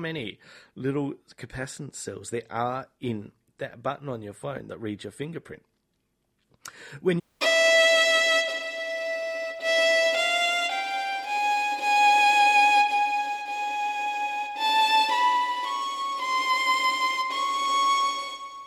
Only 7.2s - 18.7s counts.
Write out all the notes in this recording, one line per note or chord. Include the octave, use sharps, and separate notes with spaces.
E5
E5
E5
F5
G5
G#5
G#5
G#5
G#5
A5
B5
C#6
C6
C#6